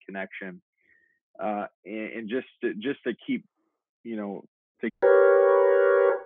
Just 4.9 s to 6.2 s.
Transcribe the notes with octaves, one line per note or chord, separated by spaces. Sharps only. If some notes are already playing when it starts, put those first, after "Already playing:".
G4 A#4 B4 C#5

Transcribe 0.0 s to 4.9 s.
connection uh, and, and just to, just to keep you know to